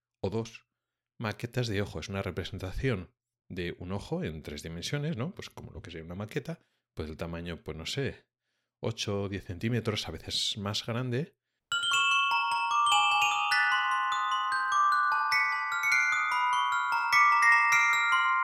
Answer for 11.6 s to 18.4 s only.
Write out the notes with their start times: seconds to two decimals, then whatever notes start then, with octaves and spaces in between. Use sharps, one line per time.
11.72 F6 F#7
11.83 G7
11.91 C#6 E7 F#7
12.11 C#6
12.31 A#5
12.52 A#5
12.71 D6
12.86 G7
12.92 G#5 E7 F#7
13.12 G#5
13.22 D#7 F7
13.31 D#6
13.51 F#6 A6 B6
13.72 C6
13.91 C6
14.12 D#6
14.31 C6
14.52 G6
14.72 D6
14.92 F#6
15.12 A5
15.31 A5 B6 C#7
15.52 A5
15.72 F6
15.83 C#7
15.92 F#6 C7 D7
16.12 D#6
16.32 B5
16.53 C#6
16.72 F6
16.92 A#5
17.13 D6 B6 C#7
17.32 A#5
17.42 A#6 C7
17.52 A#5
17.72 F6 C7 D7
17.93 F6
18.12 C6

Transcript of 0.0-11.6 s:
o dos maquetas de ojos, una representación de un ojo en tres dimensiones, ¿no? Pues como lo que sería una maqueta, pues el tamaño, pues no sé, 8 o 10 centímetros, a veces más grande,